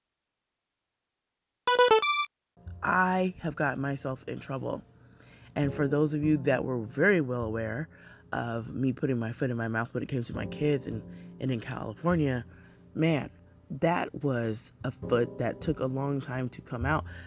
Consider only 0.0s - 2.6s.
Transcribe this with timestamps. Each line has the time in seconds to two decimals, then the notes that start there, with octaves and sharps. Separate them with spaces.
1.67 B4
1.79 B4
1.91 A4
2.02 D6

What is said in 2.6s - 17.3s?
I have gotten myself in trouble. And for those of you that were very well aware of me putting my foot in my mouth when it came to my kids and, and in California, man, that was a foot that took a long time to come out.